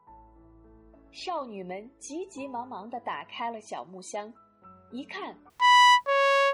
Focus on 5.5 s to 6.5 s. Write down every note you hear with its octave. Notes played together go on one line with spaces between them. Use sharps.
B5
C#5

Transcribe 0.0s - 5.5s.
少女们急急忙忙的打开了小木箱，一看。